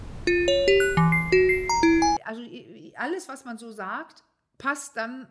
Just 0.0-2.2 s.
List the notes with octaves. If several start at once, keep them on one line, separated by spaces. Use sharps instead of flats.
F4
C#5
G4
F#6
E3
C7
F#4
C7
A#5
E4
G#5